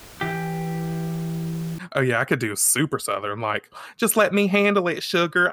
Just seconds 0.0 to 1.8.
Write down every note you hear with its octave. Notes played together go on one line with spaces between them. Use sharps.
E3 G4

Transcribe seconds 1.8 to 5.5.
Oh, yeah, I could do super southern, like, just let me handle it, sugar.